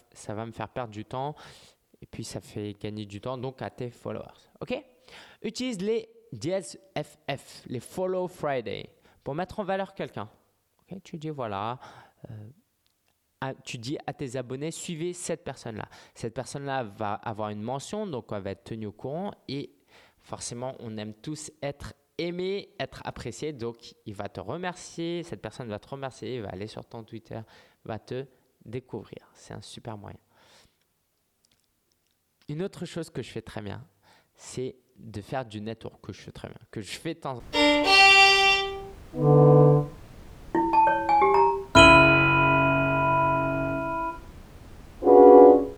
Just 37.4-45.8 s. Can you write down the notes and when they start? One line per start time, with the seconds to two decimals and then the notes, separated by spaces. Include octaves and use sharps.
37.53 D4 A#4
37.84 G4 G5
39.15 D3 B3 D#4
40.55 E4
40.73 A5
40.87 C#5
41.09 G#5
41.22 G4
41.34 A#5
41.75 F#1 C#3 E4 F6 D#7 F#7 G7
45.03 C#4 D4 F4 F#4 G#4 B4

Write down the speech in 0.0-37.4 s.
ça va me faire perdre du temps Et puis ça fait gagner du temps donc à tes followers. OK? Utilise les DSFF, les Follow Friday, pour mettre en valeur quelqu'un. Ok? Tu dis voilà, euh, tu dis à tes abonnés, suivez cette personne-là. Cette personne-là va avoir une mention, donc elle va être tenue au courant et forcément, on aime tous être aimé, être apprécié. Donc, il va te remercier. Cette personne va te remercier. Il va aller sur ton Twitter, va te découvrir. C'est un super moyen. Une autre chose que je fais très bien, c'est de faire du network que je fais très bien, que je fais de temps